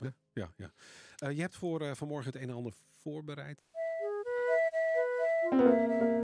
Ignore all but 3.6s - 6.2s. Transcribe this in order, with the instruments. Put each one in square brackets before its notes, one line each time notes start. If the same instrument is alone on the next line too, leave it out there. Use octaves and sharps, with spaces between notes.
[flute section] E5
G#4
B4
E5
E5
B4
E5
F4
[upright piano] C4
B3
[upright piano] A#3 [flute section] E5
[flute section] E5
[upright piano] A#3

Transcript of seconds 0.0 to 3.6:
Hè? Ja. Ja, Uh, je hebt voor uh, vanmorgen het een en ander voorbereid.